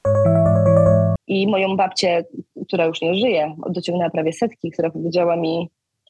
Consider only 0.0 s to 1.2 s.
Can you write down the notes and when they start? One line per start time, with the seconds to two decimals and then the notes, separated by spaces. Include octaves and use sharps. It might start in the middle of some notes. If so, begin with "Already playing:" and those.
0.05 G#2 C#5
0.15 C#5
0.25 E3 E5
0.35 E5
0.46 G#2 D5
0.55 C#5
0.66 E3 C#5
0.76 D5
0.86 G#2 C#5